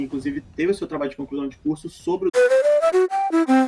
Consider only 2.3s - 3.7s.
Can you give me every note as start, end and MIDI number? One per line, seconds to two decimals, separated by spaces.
2.35 2.48 71
2.50 2.61 72
2.63 2.81 74
2.81 2.89 76
2.93 3.05 66
3.11 3.30 79
3.32 3.43 64
3.48 3.61 60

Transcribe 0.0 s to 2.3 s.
inclusive teve o seu trabalho de conclusão de curso sobre